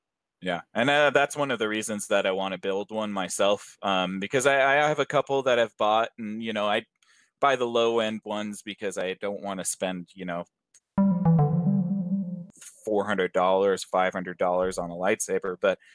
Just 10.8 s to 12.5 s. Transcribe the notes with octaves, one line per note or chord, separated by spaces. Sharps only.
G3
F3
E3
D3
F3
G3
F3
G3
F3
G3
F3